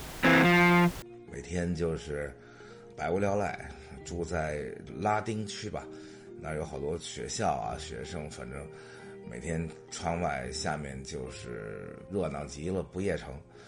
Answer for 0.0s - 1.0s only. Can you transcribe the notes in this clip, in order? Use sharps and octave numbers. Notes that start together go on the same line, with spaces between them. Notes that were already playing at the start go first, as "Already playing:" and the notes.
E3 C4
F3